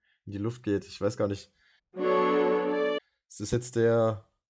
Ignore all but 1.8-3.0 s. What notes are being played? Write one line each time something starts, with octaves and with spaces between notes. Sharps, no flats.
F#3 B3 D4 A4 C#5
D5